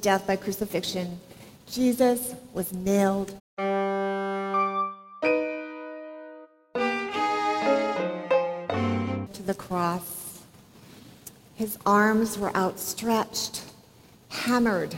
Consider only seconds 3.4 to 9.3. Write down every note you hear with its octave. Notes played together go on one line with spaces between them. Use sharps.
G3
D6
D#4 B4 D7 D#7
A#3 B3 G4
D#4 G#4
A3 C#4
F3 F#3 D#4 C5
C5 G#5
G2 A#3 C4 F#4 A4 F#5